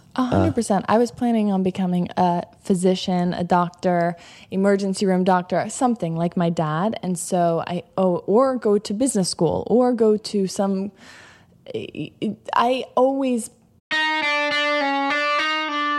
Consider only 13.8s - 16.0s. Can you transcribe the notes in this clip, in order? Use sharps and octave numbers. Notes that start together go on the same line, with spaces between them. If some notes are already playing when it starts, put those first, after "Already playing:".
D#4
D4
D4
C#4
D4
D#4
D4